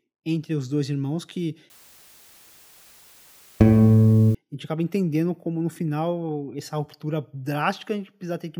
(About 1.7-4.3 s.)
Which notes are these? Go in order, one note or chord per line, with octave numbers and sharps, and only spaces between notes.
A2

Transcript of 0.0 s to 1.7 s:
entre os dois irmãos que